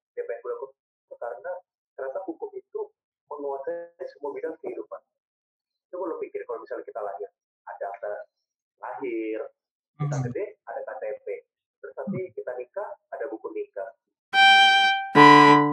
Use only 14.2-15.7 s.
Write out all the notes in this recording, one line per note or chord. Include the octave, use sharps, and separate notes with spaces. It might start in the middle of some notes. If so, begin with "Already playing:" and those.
G5
D3 B5